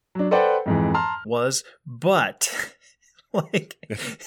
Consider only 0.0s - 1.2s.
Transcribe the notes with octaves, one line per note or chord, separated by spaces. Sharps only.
F#3 D4
A4 B4 C5 D5 F#5 G5
F2 G#2 E3
A5 A#5 C6 F6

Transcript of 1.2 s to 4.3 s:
was, but like